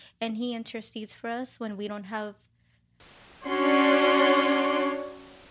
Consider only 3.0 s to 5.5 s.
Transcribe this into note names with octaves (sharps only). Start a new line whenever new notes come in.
C#4 D4 F#4 C#5 D5 C6